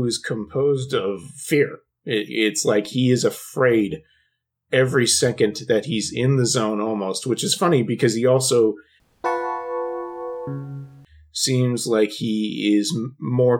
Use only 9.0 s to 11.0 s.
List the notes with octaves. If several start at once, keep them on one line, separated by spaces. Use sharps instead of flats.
F4 B4 F#5 A5 C#6
C#3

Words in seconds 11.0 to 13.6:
seems like he is more